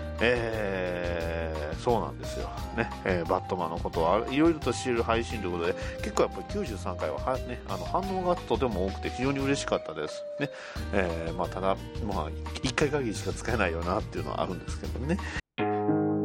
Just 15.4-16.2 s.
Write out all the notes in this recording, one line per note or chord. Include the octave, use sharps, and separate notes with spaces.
G#2 G#3
D#3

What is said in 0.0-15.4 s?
えーそうなんですよ。ね、えーバットマンのことをいろいろと知る配信ということで、結構やっぱり93回はは、ね、あの反応がとても多くて非常に嬉しかったです。ね、えーまあ、ただ、まあ、1回限りしか使えないよなっていうのはあるんですけどね。